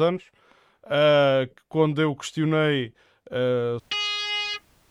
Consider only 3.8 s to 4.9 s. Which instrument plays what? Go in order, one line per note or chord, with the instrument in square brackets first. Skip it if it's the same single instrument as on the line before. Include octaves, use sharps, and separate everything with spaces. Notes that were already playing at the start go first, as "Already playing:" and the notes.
[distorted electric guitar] G#4